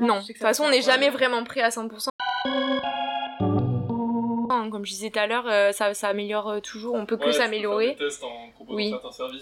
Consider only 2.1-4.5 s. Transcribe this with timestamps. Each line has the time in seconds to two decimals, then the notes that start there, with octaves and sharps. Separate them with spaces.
2.20 F#5 G5 B5 F#6
2.45 C4 C#5 G#6
2.83 F5 G#5
3.40 G#2 F#3 D4
3.59 B2
3.89 A#3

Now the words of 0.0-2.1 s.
Non, Tu de sais toute que façon, on n'est jamais ouais. vraiment prêt à 100%.